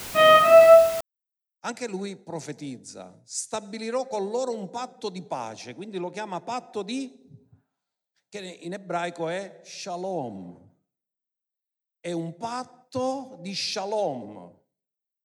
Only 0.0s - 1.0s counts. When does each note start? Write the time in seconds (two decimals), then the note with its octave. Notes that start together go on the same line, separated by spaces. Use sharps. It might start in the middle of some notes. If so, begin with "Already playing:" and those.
0.16 D#5
0.45 E5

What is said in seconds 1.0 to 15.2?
Anche lui profetizza, stabilirò con loro un patto di pace, quindi lo chiama patto di, che in ebraico è shalom. È un patto di shalom.